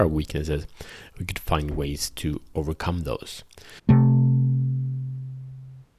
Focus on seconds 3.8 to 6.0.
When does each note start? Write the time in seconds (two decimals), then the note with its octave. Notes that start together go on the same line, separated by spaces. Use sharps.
3.89 C3 A3